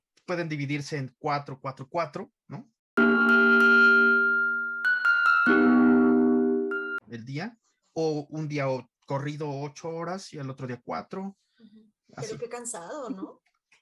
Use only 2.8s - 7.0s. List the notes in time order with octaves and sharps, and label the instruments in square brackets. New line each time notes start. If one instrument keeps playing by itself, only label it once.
[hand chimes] A#3 D4 G4 F6
F6
F6
F#6
F6
E6
B3 D#4 G4 F#6
F6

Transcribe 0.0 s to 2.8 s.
pueden dividirse en 4, 4, 4, ¿no?